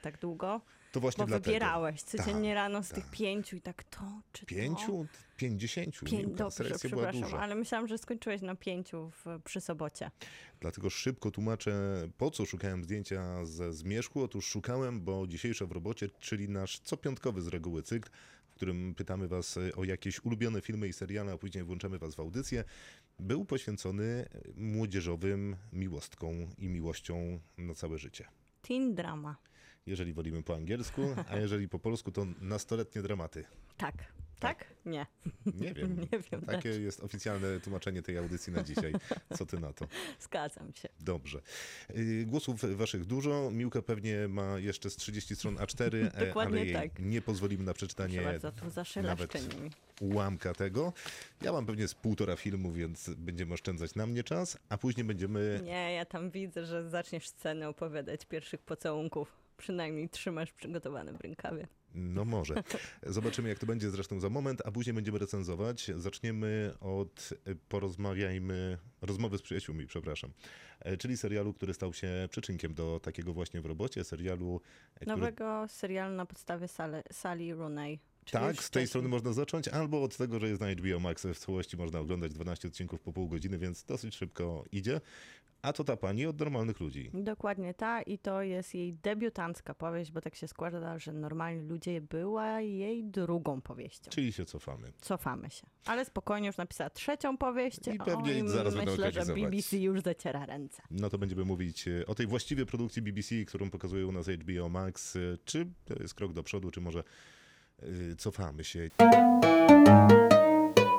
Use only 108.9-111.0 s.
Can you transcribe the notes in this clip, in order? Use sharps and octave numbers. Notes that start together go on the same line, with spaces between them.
A#3
B3
E3
D4
G#2
A#3
D#4
B4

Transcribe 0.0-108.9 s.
tak długo. To właśnie Bo dlatego. wybierałeś codziennie Tak, rano z tak. tych pięciu i tak to czy Pięciu? Pięćdziesięciu. to? Pię... Miłka, Dobrze, przepraszam, duża. ale myślałam, że skończyłeś na pięciu w, przy sobocie. Dlatego szybko tłumaczę, po co szukałem zdjęcia ze zmierzchu. Otóż szukałem, bo dzisiejsze w robocie, czyli nasz copiątkowy z reguły cykl, w którym pytamy was o jakieś ulubione filmy i seriale, a później włączamy was w audycję, był poświęcony młodzieżowym miłostkom i miłością na całe życie. Teen drama. Jeżeli wolimy po angielsku, a jeżeli po polsku, to nastoletnie dramaty. Tak. Tak? Nie. Nie wiem. Nie wiem Takie też. jest oficjalne tłumaczenie tej audycji na dzisiaj. Co ty na to? Zgadzam się. Dobrze. Y, Głosów waszych dużo. Miłka pewnie ma jeszcze z 30 stron A4, e, Dokładnie ale jej tak. nie pozwolimy na przeczytanie bardzo, nawet ułamka tego. Ja mam pewnie z półtora filmu, więc będziemy oszczędzać na mnie czas, a później będziemy... Nie, ja tam widzę, że zaczniesz scenę opowiadać pierwszych pocałunków. Przynajmniej trzymasz przygotowane w rękawie. No może. Zobaczymy, jak to będzie zresztą za moment, a później będziemy recenzować. Zaczniemy od e, porozmawiajmy, rozmowy z przyjaciółmi, przepraszam, E, czyli serialu, który stał się przyczynkiem do takiego właśnie w robocie, serialu, e, który Nowego serialu na podstawie Sally, Sally Rooney. Tak, z tej strony można zacząć, albo od tego, że jest na HBO Max w całości można oglądać 12 odcinków po pół godziny, więc dosyć szybko idzie. A to ta pani od normalnych ludzi. Dokładnie ta i to jest jej debiutancka powieść, bo tak się składa, że Normalni Ludzie była jej drugą powieścią. Czyli się cofamy. Cofamy się. Ale spokojnie już napisała trzecią powieść. I pewnie Oj, zaraz myślę, że. BBC już zaciera ręce. No to będziemy mówić e, o tej właściwej produkcji BBC, którą pokazuje u nas HBO Max. E, Czy to jest krok do przodu, czy może cofamy się